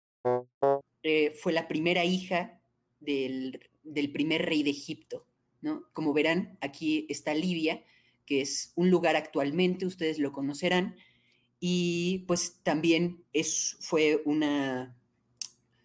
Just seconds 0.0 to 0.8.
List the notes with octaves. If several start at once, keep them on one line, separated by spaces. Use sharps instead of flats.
B2
C#3